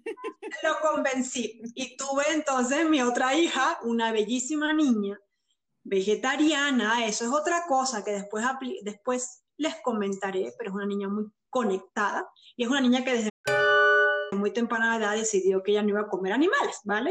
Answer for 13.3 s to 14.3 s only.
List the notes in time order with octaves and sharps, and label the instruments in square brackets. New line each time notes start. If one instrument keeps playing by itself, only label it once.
[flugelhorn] G#4 [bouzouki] D5 [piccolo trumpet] F#6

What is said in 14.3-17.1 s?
muy temprana edad decidió que ella no iba a comer animales, ¿vale?